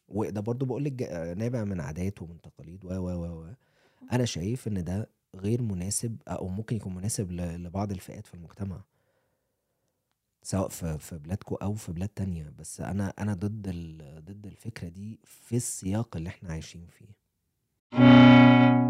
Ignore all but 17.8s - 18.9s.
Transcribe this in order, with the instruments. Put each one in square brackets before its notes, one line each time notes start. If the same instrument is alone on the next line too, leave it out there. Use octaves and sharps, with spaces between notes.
[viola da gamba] B2 B3 C#4